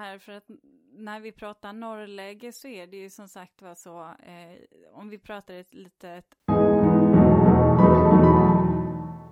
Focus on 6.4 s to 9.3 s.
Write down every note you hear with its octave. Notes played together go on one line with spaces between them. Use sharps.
G#2 E3 B3 D#4 G#4 G#5
G#2 E3 B3 D#4
E2 B2 F#3 A3 D#4
E2 B2 F#3 A3 D#4
E2 B2 F#3 A3 D#4 B4 B5
A4 A5
E2 B2 F#3 A3 D#4
B5
A5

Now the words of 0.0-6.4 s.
här för att när vi pratar norrläge så är det ju som sagt var så eh, om vi pratar ett litet